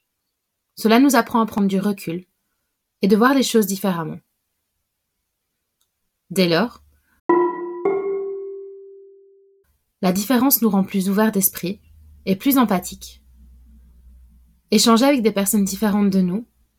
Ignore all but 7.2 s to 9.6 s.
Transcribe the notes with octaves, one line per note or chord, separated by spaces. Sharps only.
F4
G4